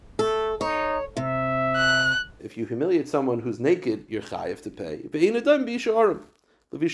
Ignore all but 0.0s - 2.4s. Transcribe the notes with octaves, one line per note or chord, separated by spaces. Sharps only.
A3 A4
D#4 C#5
C3 E5
F#6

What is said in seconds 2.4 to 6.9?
If you humiliate someone who's naked, you're chayiv to pay. bishu orum.